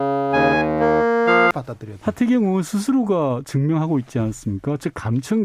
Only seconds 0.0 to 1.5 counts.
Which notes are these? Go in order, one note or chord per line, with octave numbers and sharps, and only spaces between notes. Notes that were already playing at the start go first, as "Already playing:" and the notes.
Already playing: C#3
D#2 G#5
A#3
F3 F5